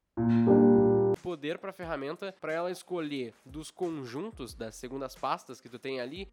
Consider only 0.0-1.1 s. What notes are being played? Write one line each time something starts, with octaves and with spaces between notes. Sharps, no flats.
A#2
G3 A#3 D4
A#2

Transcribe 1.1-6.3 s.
poder pra ferramenta pra ela escolher dos conjuntos das segundas pastas que tu tem ali,